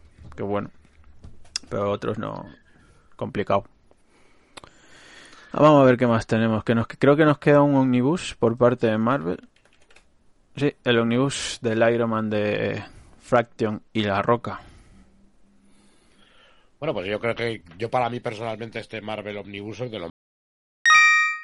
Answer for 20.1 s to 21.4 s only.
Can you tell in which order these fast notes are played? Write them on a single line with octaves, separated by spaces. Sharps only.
A#6 D#6 D7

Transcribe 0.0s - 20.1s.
que bueno. Pero otros no. Complicado. Ah, Vamos a ver qué más tenemos. Que nos, creo que nos queda un omnibus por parte de Marvel. Sí, el omnibus del Iron Man de Fraction y La Roca. Bueno, pues yo creo que yo para mí personalmente este Marvel Omnibus es de los